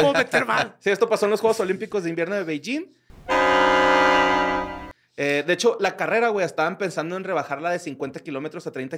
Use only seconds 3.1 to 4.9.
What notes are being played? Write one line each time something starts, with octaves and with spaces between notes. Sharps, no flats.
F#2 D4 D#4 C5 F5 B5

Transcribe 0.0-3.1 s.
puedo meter más. Sí, esto pasó en los Juegos Olímpicos de Invierno de Beijing.